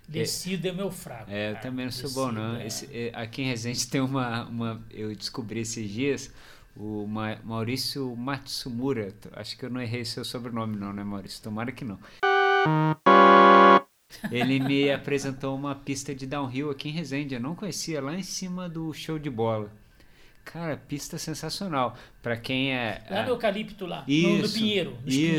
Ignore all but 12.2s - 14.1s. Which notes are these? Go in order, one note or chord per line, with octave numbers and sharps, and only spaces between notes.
G4 F#5
D#3
G3 C#4 F4 B4 C#5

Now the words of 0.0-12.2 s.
Descida é meu fraco. É, eu cara. também não sou bom, não. É- Esse, é, aqui em Resende tem uma, uma. Eu descobri esses dias. O Ma- Maurício Matsumura, acho que eu não errei seu sobrenome, não, né, Maurício? Tomara que não.